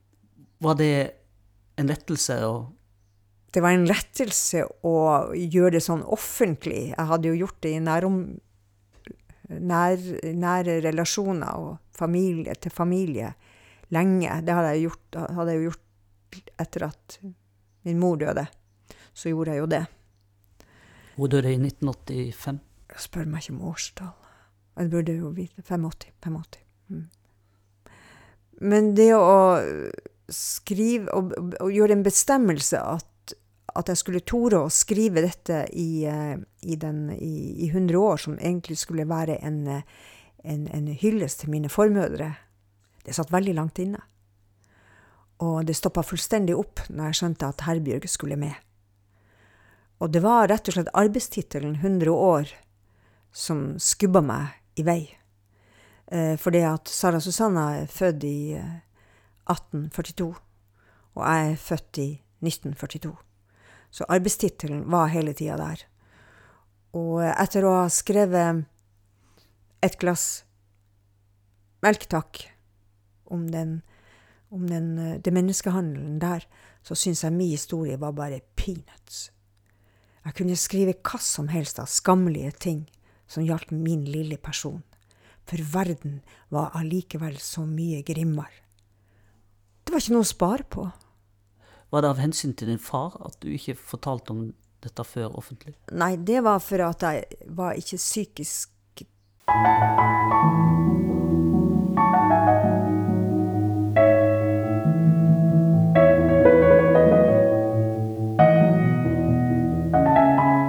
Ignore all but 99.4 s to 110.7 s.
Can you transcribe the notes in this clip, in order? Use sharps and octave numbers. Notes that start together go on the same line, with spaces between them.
G#5 B5
A2
F#5 A5
A2
F#5 A5
A2 G#5 B5
A2
A5 C#6
E3
E2
F#3
E2
E2
F#3
F#3
F#3 A5 C#6
F#5 A5
G#2
E5 G#5
G#2
D#5 F#5
F#3
G#2
F#3
G#2
G#2
G#2
G#2 C#5 E5
G#2
G#2
A2
E3
E3
E3
E3
A2
E2 C#5 E5
E2
C#5
E2
B4
E2 C#5
B4
C#5
E2
B4 D#5
F#3
B4 D#5
A2 C#5
A2
A2
A2
A2
E3 D#5 F#5
F#3
B2
E2
B2
E2
E2
C#3 D#5 F#5
A5
C#3 E5 G#5
C#3 G#5 B5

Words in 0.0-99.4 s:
Var det en lettelse å det var en lettelse å gjøre det sånn offentlig. Jeg hadde jo gjort det i nærom, nær, nære relasjoner og familie til familie lenge. Det hadde jeg, gjort, hadde jeg jo gjort etter at min mor døde. Så gjorde jeg jo det. Hun døde i 1985. Jeg Spør meg ikke om årstall. Jeg burde jo vite. 85. 85. Mm. Men det å skrive og, og gjøre en bestemmelse at, at, jeg skulle tore å skrive dette i, eh, i, den, i, i 100 år, som egentlig skulle være en, en, en hyllest til mine formødre, det satt veldig langt inne. Og det stoppa fullstendig opp når jeg skjønte at Herbjørg skulle med. Og det var rett og slett arbeidstittelen 100 år som skubba meg i vei. Eh, fordi at Sara Susanna er født i 1842, eh, og jeg er født i 1942. Så arbeidstittelen var hele tida der. Og etter å ha skrevet et glass melk, takk, om, den, om den, eh, det menneskehandelen der, så syns jeg min historie var bare peanuts. Jeg kunne skrive hva som helst av skammelige ting som gjaldt min lille person for verden var allikevel så mye grimmere. Det var ikke noe å spare på. Var det av hensyn til din far at du ikke fortalte om dette før offentlig? Nei, det var for at jeg var ikke psykisk